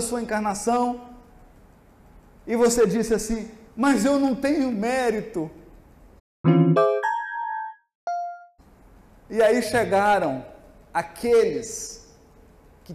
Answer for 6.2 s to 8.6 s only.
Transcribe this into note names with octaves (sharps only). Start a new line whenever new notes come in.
D#3 E3 C4 C#4 F4
G#4 C5 E5 D6 G6
A5 A#5 G6 G#6
F5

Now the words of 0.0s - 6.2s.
sua encarnação, e você disse assim: Mas eu não tenho mérito.